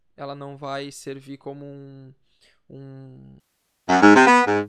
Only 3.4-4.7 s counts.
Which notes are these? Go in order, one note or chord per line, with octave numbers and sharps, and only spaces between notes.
F#2
G#2
C3
B3
G#2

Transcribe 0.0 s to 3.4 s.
ela não vai servir como um, um,